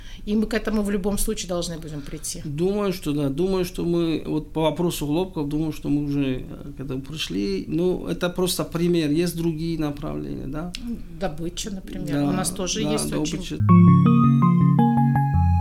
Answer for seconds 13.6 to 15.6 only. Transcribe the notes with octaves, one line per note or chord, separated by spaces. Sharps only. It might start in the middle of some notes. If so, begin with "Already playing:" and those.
Already playing: G#2
F3 C#6
C#3
A#3 D#6
C#3
F3 C6
C#3
A#3 G#5
C#3 G#5
C#3 G#5
F2